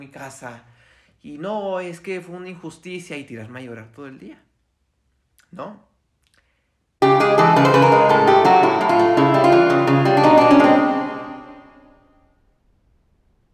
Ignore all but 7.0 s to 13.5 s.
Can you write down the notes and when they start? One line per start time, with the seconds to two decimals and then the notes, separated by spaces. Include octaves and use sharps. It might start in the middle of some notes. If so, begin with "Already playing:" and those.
7.02 C#3 G4
7.20 G#3 G#4
7.38 E3 A4
7.56 C#3 B4
7.65 C5
7.74 C#3 B4
7.82 A#4
7.92 G#3
8.09 A2 A4
8.27 A3 G4
8.45 F#3 F#4
8.63 A2 E4
8.81 A2
8.89 F4
8.99 A3
9.17 C#3 E4
9.34 G3
9.44 F4
9.52 E3
9.70 C#3
9.87 C#3
10.05 G3
10.17 D4
10.24 B2 D#4
10.37 B2 D4
10.51 C#4
10.60 G#3 C4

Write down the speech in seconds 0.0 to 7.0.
mi casa. Y no, es que fue una injusticia y tirarme a llorar todo el día. No.